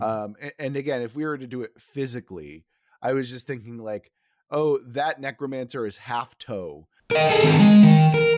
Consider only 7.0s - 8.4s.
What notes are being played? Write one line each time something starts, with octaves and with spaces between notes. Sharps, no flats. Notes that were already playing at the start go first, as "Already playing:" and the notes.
A#4 D#5
G#4 A4
D#3 C4
G#3
D#3
A#4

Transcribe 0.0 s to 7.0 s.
Um and, and again, if we were to do it physically, I was just thinking like, oh, that necromancer is half toe.